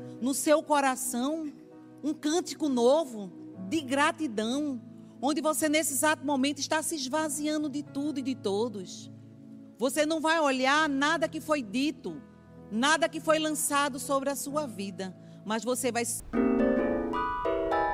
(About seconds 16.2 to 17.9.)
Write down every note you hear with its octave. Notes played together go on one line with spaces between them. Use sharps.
A#3 C4 C#4 D#4 G4 A#4
A3 C5 D5 A6
B3 C#4 E4 F4 G#4 A4
B5 D6 D#6 F#6
E4 G4 A#4 B4 C#5 E5
D#5 G5 G#5 B5 E6 A6